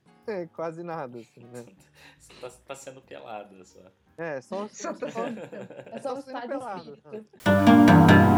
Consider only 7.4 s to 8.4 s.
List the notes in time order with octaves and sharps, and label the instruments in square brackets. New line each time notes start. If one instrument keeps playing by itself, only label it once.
[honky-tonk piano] G2 [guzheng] D4
[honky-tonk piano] A#2 [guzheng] A#3
[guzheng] E2 [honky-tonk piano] G2
[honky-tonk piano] G2 [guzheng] B2